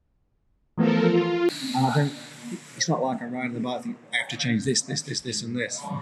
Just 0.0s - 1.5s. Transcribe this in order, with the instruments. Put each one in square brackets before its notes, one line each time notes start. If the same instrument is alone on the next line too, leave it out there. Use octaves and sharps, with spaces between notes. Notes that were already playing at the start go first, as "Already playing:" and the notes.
[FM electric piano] E3 A3 B3 [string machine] F3 A4 A#4
[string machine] F4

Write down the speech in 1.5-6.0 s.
and I don't. It's not like I'm riding the bike to change this, this, this, this, and this.